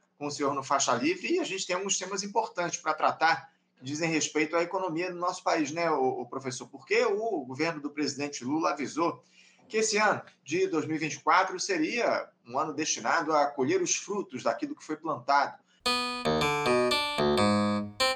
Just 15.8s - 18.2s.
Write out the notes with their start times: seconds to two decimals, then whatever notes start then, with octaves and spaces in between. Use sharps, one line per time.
15.86 B3
16.25 D#2
16.41 D3
16.66 B2
16.91 D4
17.18 D2
17.38 G#2
18.00 C4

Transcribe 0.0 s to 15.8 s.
com o senhor no Faixa Livre e a gente tem alguns temas importantes para tratar que dizem respeito à economia do nosso país, né, o, professor? Porque o governo do presidente Lula avisou que esse ano de 2024 seria um ano destinado a colher os frutos daquilo que foi plantado